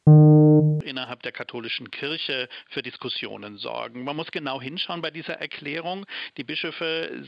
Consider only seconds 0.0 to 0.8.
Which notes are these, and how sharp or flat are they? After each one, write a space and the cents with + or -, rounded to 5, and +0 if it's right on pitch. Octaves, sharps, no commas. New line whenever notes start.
D#3 -40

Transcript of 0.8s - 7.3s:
innerhalb der katholischen Kirche für Diskussionen sorgen. Man muss genau hinschauen bei dieser Erklärung. Die Bischöfe